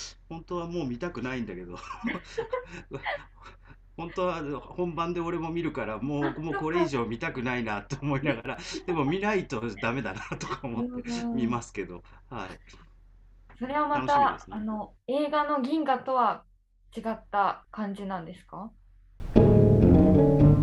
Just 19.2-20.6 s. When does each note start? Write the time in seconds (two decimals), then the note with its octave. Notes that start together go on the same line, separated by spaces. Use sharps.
19.36 F#1 D2 A2 G#3
19.81 F1 B1 F2
19.94 F#2 D#3
20.15 D3 C#4
20.39 D#1 G#1 D3